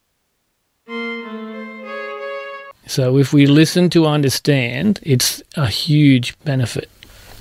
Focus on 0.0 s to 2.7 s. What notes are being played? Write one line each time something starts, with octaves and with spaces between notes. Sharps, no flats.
A#3 C6
A3
C5
G#4 C#5
C#5